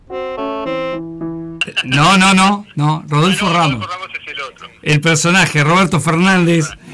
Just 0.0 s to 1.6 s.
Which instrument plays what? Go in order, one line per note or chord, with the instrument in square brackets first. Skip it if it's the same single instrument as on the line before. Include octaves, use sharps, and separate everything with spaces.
[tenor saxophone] C4 [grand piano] F#4
[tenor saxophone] A3 [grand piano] C#4
[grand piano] E3 [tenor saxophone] C4
[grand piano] E3
E3